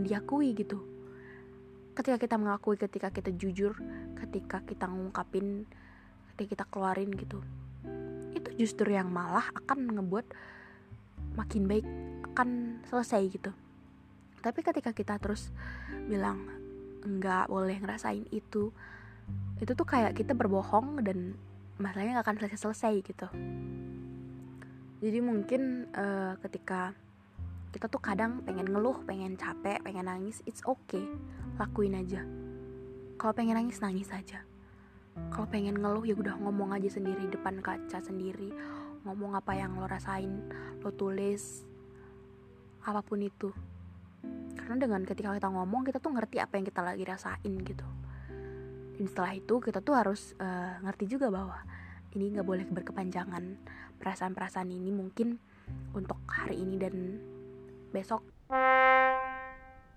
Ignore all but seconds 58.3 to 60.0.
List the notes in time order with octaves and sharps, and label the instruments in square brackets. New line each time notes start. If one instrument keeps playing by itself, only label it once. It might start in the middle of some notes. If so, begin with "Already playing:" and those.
[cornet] C4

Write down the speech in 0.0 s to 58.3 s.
diakui gitu. Ketika kita mengakui ketika kita jujur ketika kita ngungkapin ketika kita keluarin gitu itu justru yang malah akan ngebuat makin baik akan selesai gitu tapi ketika kita terus bilang nggak boleh ngerasain itu itu tuh kayak kita berbohong dan masalahnya gak akan selesai-selesai gitu jadi mungkin uh, ketika kita tuh kadang pengen ngeluh, pengen capek, pengen nangis, it's okay, lakuin aja. Kalau pengen nangis nangis aja. Kalau pengen ngeluh ya udah ngomong aja sendiri depan kaca sendiri, ngomong apa yang lo rasain, lo tulis, apa pun itu. Karena dengan ketika kita ngomong kita tuh ngerti apa yang kita lagi rasain gitu. Dan setelah itu kita tuh harus uh, ngerti juga bahwa ini nggak boleh berkepanjangan. Perasaan-perasaan ini mungkin untuk hari ini dan besok